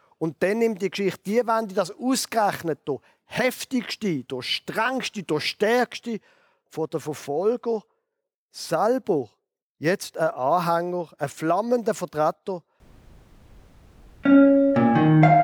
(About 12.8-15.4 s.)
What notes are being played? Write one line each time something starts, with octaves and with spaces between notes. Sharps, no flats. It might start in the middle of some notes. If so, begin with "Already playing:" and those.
C#4
A#2
D#3
F5